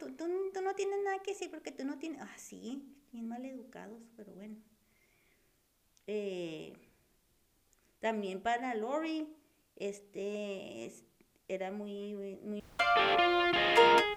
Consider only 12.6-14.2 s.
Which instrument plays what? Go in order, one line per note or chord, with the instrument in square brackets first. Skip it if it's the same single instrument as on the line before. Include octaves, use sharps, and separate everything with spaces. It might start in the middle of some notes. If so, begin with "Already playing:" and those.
[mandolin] C5 D5 F5
[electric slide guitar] G4 A4
F4
F4 G#4 D#5
[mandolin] A#4 F5
G#4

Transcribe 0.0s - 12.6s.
tú, tú, tú no tienes nada que decir porque tú no tienes, ah, sí, bien mal educados, pero bueno. Eh, también para Lori, este era muy, muy